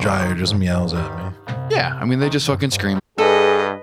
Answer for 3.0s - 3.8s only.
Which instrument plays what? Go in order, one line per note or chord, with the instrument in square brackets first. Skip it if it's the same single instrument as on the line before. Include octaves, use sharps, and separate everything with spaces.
[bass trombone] G2 [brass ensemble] G#4 [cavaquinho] A4 [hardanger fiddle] B4 D#5